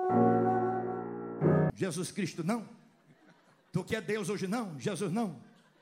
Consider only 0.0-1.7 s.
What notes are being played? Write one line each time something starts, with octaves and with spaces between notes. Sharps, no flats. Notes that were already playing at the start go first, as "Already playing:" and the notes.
Already playing: F#4
A#1 A#2 A#3 C#4
G#1 F#2 F#3 D#4 G#4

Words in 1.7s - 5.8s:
Jesus Cristo não? Tu quer Deus hoje não? Jesus não?